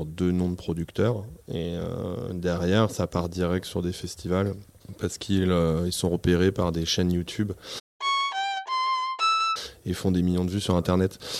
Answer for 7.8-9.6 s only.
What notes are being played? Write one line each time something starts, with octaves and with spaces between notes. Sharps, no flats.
C#6
G5
C6
E6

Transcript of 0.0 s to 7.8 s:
deux noms de producteurs. Et euh, derrière, ça part direct sur des festivals parce qu'ils euh, sont repérés par des chaînes YouTube